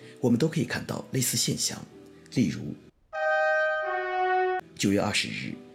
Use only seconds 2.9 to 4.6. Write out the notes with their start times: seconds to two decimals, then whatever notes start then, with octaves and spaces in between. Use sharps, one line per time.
3.14 D#5 G5
3.84 F#4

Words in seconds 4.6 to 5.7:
九月二十日，